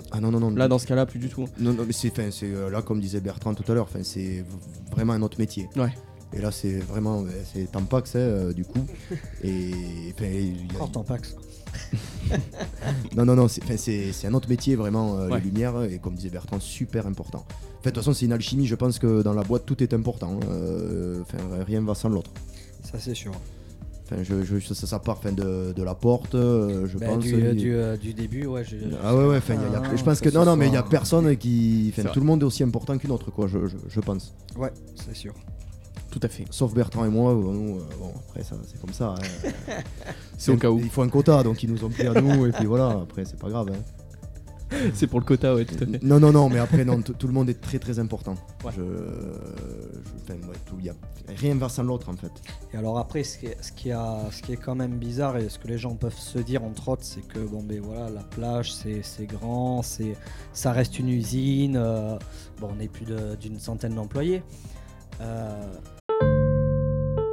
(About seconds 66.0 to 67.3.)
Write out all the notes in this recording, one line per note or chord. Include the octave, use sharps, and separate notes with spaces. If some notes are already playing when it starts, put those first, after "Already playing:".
A4
A1 G2 D3 A3 C5
A4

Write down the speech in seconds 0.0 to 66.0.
Ah non non non. Là, dans ce cas-là, plus du tout. Non, non, mais c'est, enfin, c'est euh, là comme disait Bertrand tout à l'heure, enfin, c'est v- vraiment un autre métier. Ouais. Et là c'est vraiment, c'est Tampax c'est euh, du coup. Et enfin, il y a- Tampax. Non, non, non, c'est, enfin, c'est, c'est un autre métier vraiment, euh, Ouais. les lumières, et comme disait Bertrand, super important. De toute façon, c'est une alchimie, je pense que dans la boîte, tout est important. hein. Euh, Enfin, rien va sans l'autre. Ça, c'est sûr. Enfin, je, je- ça, ça part enfin, de, de la porte, euh, je Bah, pense. du, euh, il- du, euh, du début, ouais. je- Ah ouais, ouais, enfin, il y a- il y a- Ah, je pense que non, non, mais il y a personne qui. Enfin, tout le monde est aussi important qu'une autre, quoi, je, je, je pense. Ouais, c'est sûr. Tout à fait. Sauf Bertrand et moi, euh, nous, bon, après, ça, c'est comme ça. hein. C'est au cas où. Il faut un quota, donc ils nous ont pris à nous, et puis voilà, après, c'est pas grave. hein. C'est pour le quota, ouais, tout à fait. Non, non, non, mais après, non, tout le monde est très très important. Ouais. Je, je- enfin, ouais, tout, y a rien va sans l'autre en fait. Et alors après, ce qui, est, ce, qui a, ce qui est quand même bizarre et ce que les gens peuvent se dire entre autres, c'est que bon ben voilà, la plage c'est c'est grand, c'est ça reste une usine. euh, bon, on est plus de- d'une centaine d'employés, Euh,